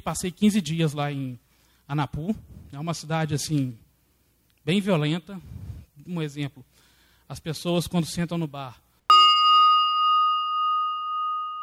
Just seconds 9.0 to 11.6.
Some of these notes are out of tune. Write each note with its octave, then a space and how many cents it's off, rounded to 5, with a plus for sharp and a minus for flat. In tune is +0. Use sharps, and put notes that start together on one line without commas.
D#6 -5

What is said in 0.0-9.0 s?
passei 15 dias lá em Anapu, é uma cidade assim bem violenta. Um exemplo: as pessoas quando sentam no bar